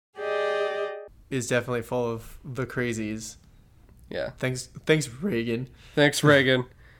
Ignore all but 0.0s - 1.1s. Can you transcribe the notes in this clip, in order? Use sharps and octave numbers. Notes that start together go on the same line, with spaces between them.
G4 G#4 D5 D#5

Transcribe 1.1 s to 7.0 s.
Is definitely full of the crazies. Yeah. Thanks, thanks Reagan. Thanks, Reagan.